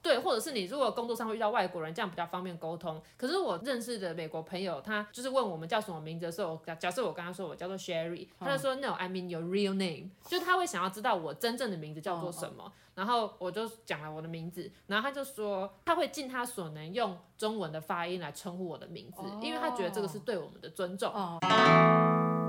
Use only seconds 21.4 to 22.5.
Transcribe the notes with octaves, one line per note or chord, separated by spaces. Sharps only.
F#3
A3
B3
E3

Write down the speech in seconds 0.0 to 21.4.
对，或者是你如果工作上会遇到外国人，这样比较方便沟通。可是我认识的美国朋友，他就是问我们叫什么名字的时候，假假设我跟他说我叫做 Sherry，他就说 No，I mean your real name，就他会想要知道我真正的名字叫做什么。然后我就讲了我的名字，然后他就说他会尽他所能用中文的发音来称呼我的名字，因为他觉得这个是对我们的尊重。